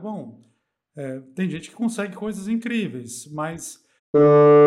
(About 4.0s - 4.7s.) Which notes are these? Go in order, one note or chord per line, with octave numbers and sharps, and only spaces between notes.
D3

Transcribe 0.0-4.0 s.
Bom, é, tem gente que consegue coisas incríveis, mas